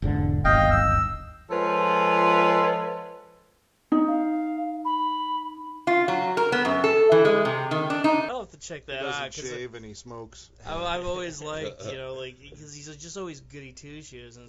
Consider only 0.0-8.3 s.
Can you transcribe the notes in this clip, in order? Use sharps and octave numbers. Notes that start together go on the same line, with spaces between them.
E1 G#2 D3
D1 G1 D#2 D#5 F5 G5
E6
F3 G#3 F4 A4 B4 C#5
D#4
F5
B5
F4
F#3
A#4
B3
F#2
A4
E3
G#3
C3
D#3
D4
D#4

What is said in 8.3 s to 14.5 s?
I'll have to check He that out. doesn't 'cause it- shave and he smokes. I've, I've always liked, you know, like because he's just always goody two shoes, and